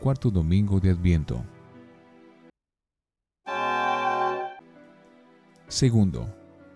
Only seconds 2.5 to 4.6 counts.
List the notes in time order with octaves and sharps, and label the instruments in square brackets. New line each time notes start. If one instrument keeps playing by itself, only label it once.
[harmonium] B2 F#4 [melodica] G#3 C#4 A5 [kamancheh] G5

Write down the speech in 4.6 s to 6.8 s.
Segundo,